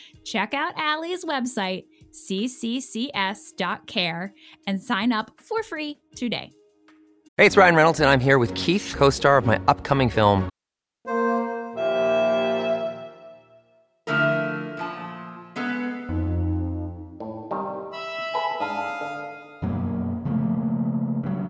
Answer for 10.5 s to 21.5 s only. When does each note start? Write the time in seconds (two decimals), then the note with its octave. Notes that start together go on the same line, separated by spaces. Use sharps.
11.07 A#3 C5
11.76 D#2 A#2 F3 G4 E5
14.07 D3 F3 A3 E4 A#4
14.77 A#2 F3 A5
15.56 G#3 B3 A4
16.09 F2 D#4
17.20 A2
17.51 C3 D#3 G3
17.93 E5 B5 E6
18.34 A4 B4 G#5
18.60 G#2 D4 F5 A5 D#6
19.01 D3
19.62 F#2 B2 F#3 A#3
20.25 C#3 F3 A3 A#3
21.23 G2 F#3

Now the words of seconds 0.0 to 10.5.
check out Allie's website cccs.care, and sign up for free today. Hey, it's Ryan Reynolds, and I'm here with Keith, co star of my upcoming film,